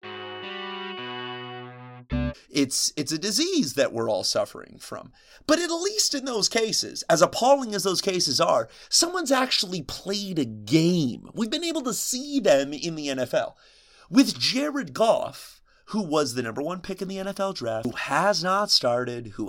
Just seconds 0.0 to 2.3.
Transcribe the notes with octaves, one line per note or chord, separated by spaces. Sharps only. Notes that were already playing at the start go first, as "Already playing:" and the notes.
G#2 F#4
G3
B2
C#2 B3 A4 D5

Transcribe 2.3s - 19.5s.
It's, it's a disease that we're all suffering from. But at least in those cases, as appalling as those cases are, someone's actually played a game. We've been able to see them in the NFL. With Jared Goff, who was the number one pick in the NFL draft, who has not started, who